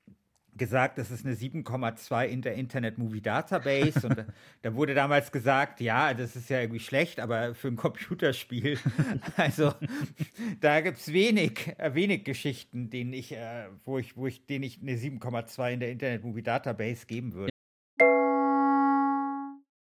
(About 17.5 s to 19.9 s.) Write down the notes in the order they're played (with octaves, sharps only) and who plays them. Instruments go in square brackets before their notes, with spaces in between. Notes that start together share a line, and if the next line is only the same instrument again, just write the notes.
[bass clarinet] C#4 [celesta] B4 E5 C7